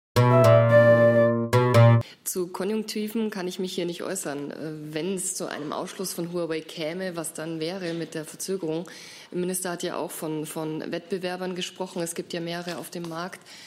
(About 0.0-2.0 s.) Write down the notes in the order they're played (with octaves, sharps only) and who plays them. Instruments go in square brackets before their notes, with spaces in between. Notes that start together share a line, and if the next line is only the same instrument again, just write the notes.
[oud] B2
[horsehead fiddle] E5
[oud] A#2
[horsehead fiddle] D5
[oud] B2
A#2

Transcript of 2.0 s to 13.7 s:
zu Konjunktiven kann ich mich hier nicht äußern. Äh, wenn es zu einem Ausschluss von Huawei käme, was dann wäre mit der Verzögerung? Der Minister hat ja auch von, von Wettbewerbern gesprochen. Es gibt ja mehrere auf dem Markt.